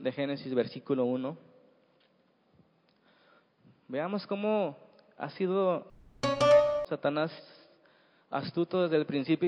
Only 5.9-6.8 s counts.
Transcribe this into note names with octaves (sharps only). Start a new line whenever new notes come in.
C#4
D4
D#4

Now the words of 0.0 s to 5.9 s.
de Génesis, versículo 1. Veamos cómo ha sido